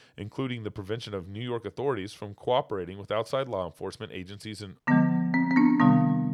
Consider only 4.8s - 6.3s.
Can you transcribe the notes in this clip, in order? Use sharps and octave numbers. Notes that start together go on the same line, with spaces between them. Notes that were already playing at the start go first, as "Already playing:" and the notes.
D3 F3 G#3 B3
C4
C4
B3 D4
C3 D#3 G3 B3